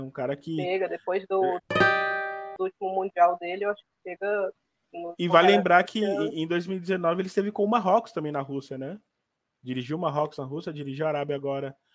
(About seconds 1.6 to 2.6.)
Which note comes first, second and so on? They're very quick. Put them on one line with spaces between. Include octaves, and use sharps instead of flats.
D5 D#5 G4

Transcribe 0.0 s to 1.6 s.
Um cara que. Chega, depois do, é.